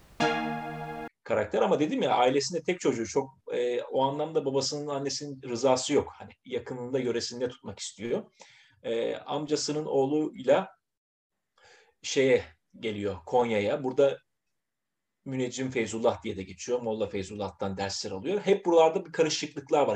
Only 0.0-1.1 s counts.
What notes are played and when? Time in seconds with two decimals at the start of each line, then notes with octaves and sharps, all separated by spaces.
0.20 D#3 A#3 F5 G#5